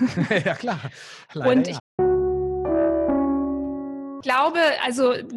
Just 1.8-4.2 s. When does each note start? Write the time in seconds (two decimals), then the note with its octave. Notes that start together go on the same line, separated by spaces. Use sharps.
1.99 C#2 F#4
2.65 E4 D5
3.08 C#4